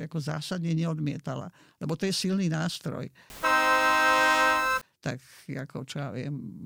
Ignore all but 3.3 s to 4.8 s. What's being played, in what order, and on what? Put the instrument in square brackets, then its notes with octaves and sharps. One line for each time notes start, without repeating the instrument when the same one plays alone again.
[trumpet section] C4 D#4 [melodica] C5 E6